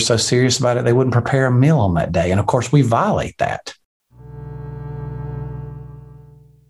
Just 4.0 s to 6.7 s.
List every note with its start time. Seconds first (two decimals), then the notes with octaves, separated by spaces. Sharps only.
4.13 B1 D3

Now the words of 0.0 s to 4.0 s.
so serious about it, they wouldn't prepare a meal on that day. And of course, we violate that.